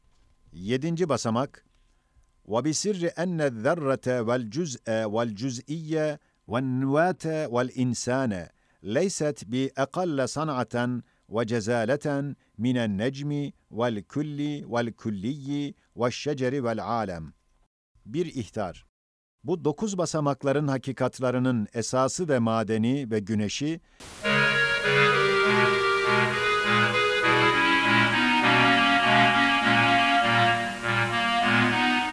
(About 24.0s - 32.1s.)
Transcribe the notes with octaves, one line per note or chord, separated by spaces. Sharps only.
C#3 G#3 A#4 C#5
C#3 G3 G#4 B4
G4 A#4
B2 G#3
B2 G#3
G#4 B4
A#2 G#3
G#4 B4
B2 G3 E4 G#4
C#4 E4
A#2 G#3
B3 D#4
B2 G3 A#3 C#4
B2 G#3 A#3 C#4
A#3 C#4
A#2 G#3 A#3 C#4
A#2 G3 A#3
A#2 G3
A#3
A#2 G#3 B3
B3 D#4